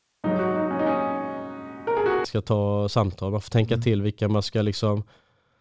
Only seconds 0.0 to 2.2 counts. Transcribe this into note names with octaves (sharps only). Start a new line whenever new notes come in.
G#2 F#3 D#4
F#4
D#4
C#4
D#4
C#4
A#4
G#4
F#4